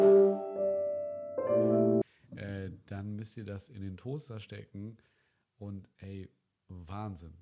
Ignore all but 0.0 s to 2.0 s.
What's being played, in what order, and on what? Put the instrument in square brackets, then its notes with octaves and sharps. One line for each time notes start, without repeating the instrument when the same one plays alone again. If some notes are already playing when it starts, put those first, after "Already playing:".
Already playing: [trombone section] G3 D4 G4 [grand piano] E5
[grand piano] D5
C5
[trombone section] A#2 A3 E4 G4 [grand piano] D5
[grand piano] E5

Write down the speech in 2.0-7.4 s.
äh, dann müsst ihr das in den Toaster stecken und ey, Wahnsinn.